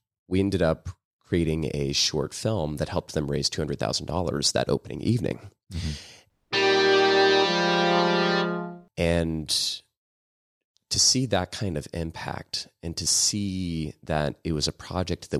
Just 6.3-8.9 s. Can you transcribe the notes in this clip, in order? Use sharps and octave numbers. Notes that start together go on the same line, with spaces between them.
A#2 G3 D#4 G4
F3 G#3